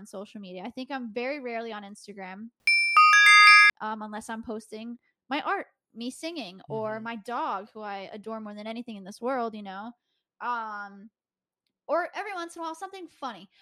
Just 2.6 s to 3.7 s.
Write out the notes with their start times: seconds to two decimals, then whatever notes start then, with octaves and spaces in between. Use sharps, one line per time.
2.67 D7
2.97 D#6
3.13 G#6
3.26 C7
3.47 D7